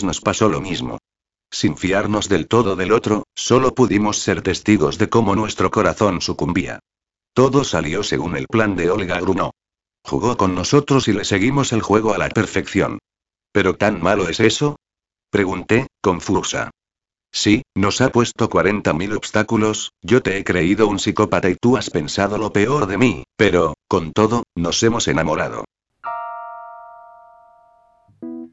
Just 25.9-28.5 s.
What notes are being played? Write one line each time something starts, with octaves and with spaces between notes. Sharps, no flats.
E5 F5 A#5 D6 E6 F6
B3 E4